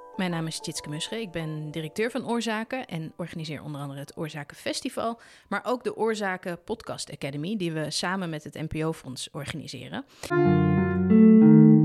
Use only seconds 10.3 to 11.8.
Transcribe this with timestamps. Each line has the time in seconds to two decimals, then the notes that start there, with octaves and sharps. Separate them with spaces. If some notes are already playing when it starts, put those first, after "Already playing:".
Already playing: D3 F4
10.45 F#2
10.77 F#3
11.10 A3
11.41 D#3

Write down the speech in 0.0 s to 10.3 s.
Mijn naam is Tjitske Musche, ik ben directeur van Oorzaken en organiseer onder andere het Oorzaken Festival, maar ook de Oorzaken Podcast Academy, die we samen met het NPO-fonds organiseren.